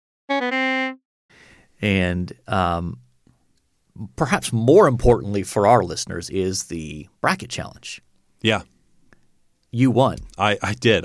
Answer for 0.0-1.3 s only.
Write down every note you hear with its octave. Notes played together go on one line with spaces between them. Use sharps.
C#4
B3
C4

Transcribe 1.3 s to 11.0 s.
and um, perhaps more importantly for our listeners is the bracket challenge. Yeah. You won, I, I did.